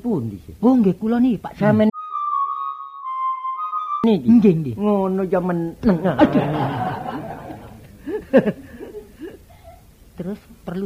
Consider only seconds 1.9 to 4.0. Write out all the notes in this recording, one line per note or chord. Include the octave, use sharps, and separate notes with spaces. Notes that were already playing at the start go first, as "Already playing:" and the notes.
D#6
D6
C#6
D#6
C6
C6
D#6
D6